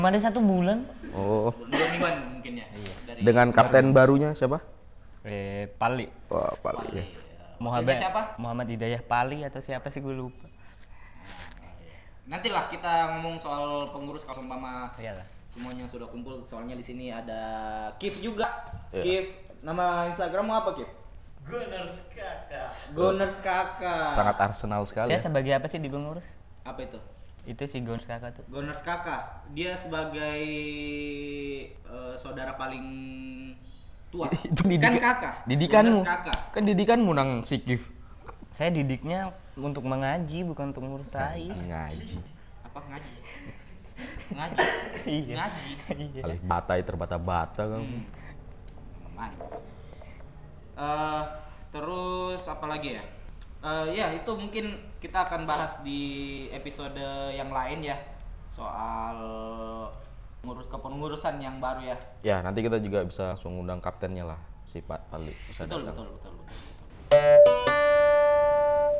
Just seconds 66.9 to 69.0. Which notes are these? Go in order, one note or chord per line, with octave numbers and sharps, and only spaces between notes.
D3
B3
D4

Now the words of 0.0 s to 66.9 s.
ada satu bulan. Oh. dua mingguan mungkin ya dari Dengan kapten barunya siapa? Eh, Pali. Wah, Pak. Pali, Ya. ya. Muhammad Dia siapa Muhammad Hidayah Pali atau siapa sih gue lupa. Nantilah kita ngomong soal pengurus kalau umpama Iyalah. semuanya sudah kumpul. Soalnya di sini ada Kif juga. Iya. Kif, nama Instagram apa Kif? Gunners Kakak. Gunners Kakak. Sangat Arsenal sekali. Dia Ya. sebagai apa sih di pengurus? Apa itu? Itu si Gons kakak tuh. Gunners Kakak. Dia sebagai eh, saudara paling tua. Itu kan didik- kakak. Didikanmu. Gunners Kakak. Kan didikanmu nang sikif. Saya didiknya untuk mengaji bukan untuk ngurus saya. Ngaji. Apa ngaji? ngaji. Iya. Ngaji. Iya. Kali batai terbata-bata kamu. Hmm. Main. Eh, terus apa lagi ya? Eh, ya itu mungkin kita akan bahas di episode yang lain ya soal ngurus kepengurusan yang baru ya. Ya, nanti kita juga bisa langsung undang kaptennya lah si Pak Pali bisa Betul, datang. betul, betul, betul, betul,